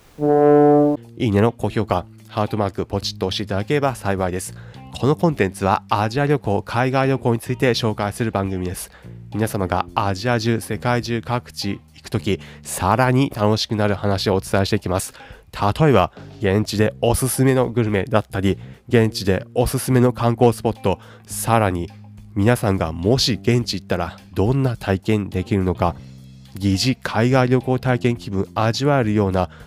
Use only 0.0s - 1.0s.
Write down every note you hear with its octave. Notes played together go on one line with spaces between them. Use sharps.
D3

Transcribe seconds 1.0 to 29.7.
いいねの高評価ハートマークポチッと押していただければ幸いです。このコンテンツはアジア旅行海外旅行について紹介する番組です。皆様がアジア中世界中各地行くときさらに楽しくなる話をお伝えしていきます。例えば現地でおすすめのグルメだったり現地でおすすめの観光スポットさらに皆さんがもし現地行ったらどんな体験できるのか疑似海外旅行体験気分味わえるような